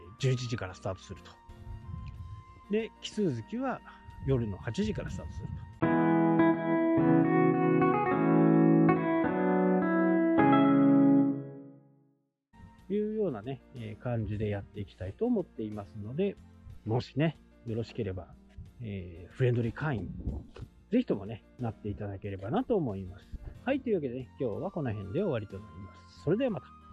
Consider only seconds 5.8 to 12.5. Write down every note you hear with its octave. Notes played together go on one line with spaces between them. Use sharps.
E3 G#3 B3 E4
E4
E4
C#3 E3 B3
F#4
F#4
F#4
G#4
F#4
E3 A3 C#4
F#4
E4
F#3 B3 D4
E4
C#3 E3 G#3 C#4 G#4
E5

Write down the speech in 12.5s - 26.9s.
というようなね、え、感じでやっていきたいと思っていますので、もしね、よろしければ、えー、フレンドリー会員、ぜひともね、なっていただければなと思います。はい、というわけでね、今日はこの辺で終わりとなります。それではまた。